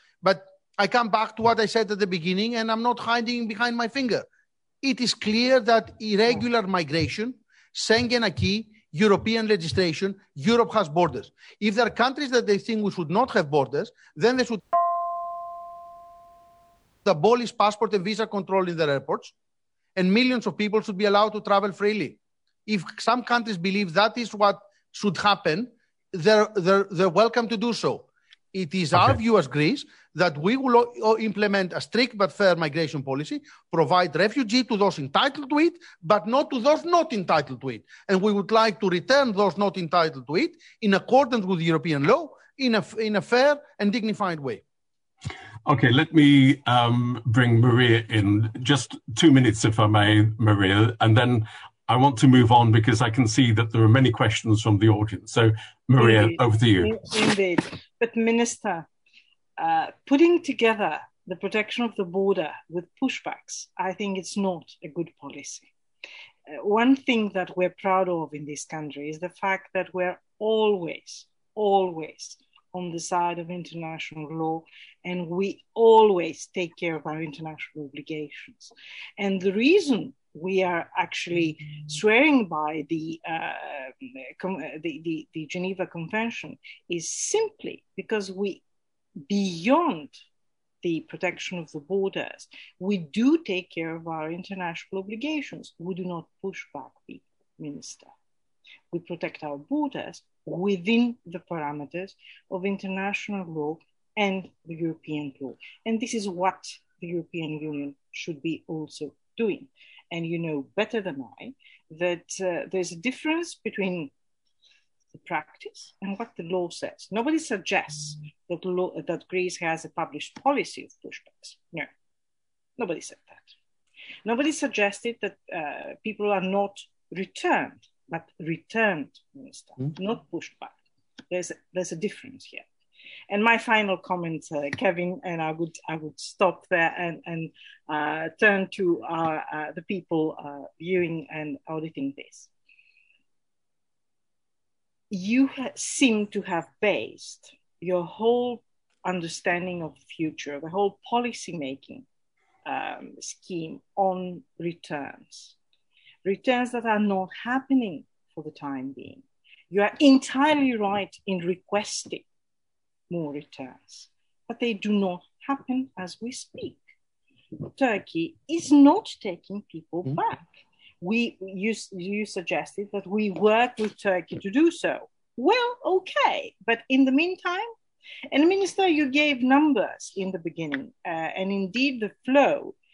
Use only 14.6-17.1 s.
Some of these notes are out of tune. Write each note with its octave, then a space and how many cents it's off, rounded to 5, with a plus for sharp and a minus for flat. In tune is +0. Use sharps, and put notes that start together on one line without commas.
F5 -25 C6 +0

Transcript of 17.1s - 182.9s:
abolish passport and visa control in their airports, and millions of people should be allowed to travel freely. If some countries believe that is what should happen, they're, they're, they're welcome to do so. It is okay. our view as Greece that we will implement a strict but fair migration policy, provide refugee to those entitled to it, but not to those not entitled to it. And we would like to return those not entitled to it in accordance with European law in a, in a fair and dignified way. Okay, let me um, bring Maria in just two minutes, if I may, Maria, and then I want to move on because I can see that there are many questions from the audience. So, Maria, Indeed. over to you. Indeed. But, Minister, uh, putting together the protection of the border with pushbacks, I think it's not a good policy. Uh, one thing that we're proud of in this country is the fact that we're always, always on the side of international law and we always take care of our international obligations. And the reason we are actually swearing by the, uh, the, the, the Geneva Convention is simply because we, beyond the protection of the borders, we do take care of our international obligations. We do not push back people, Minister. We protect our borders within the parameters of international law and the European law. And this is what the European Union should be also doing. And you know better than I that uh, there's a difference between the practice and what the law says. Nobody suggests that, law, that Greece has a published policy of pushbacks. No, nobody said that. Nobody suggested that uh, people are not returned, but returned, Minister, mm-hmm. not pushed back. There's a, there's a difference here. And my final comment, uh, Kevin, and I would I would stop there and and uh, turn to uh, the people uh, viewing and auditing this you ha- seem to have based your whole understanding of the future, the whole policy making um, scheme on returns, returns that are not happening for the time being. You are entirely right in requesting more returns, but they do not happen as we speak. Turkey is not taking people mm-hmm. back we you, you suggested that we work with Turkey to do so. Well, okay, but in the meantime, and Minister, you gave numbers in the beginning, uh, and indeed the flow